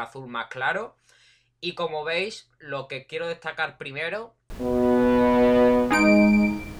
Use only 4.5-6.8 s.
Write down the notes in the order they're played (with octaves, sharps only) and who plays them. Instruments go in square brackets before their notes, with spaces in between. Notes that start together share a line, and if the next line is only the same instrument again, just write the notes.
[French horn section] B2 B3
[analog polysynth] G#3 D#4 D7